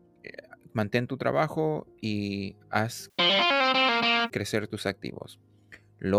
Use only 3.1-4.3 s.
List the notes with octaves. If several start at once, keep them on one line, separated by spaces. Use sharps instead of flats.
F3
G3
F4
C#4
C4
C4
A#3
A#3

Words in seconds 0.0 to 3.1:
Eh, Mantén tu trabajo y haz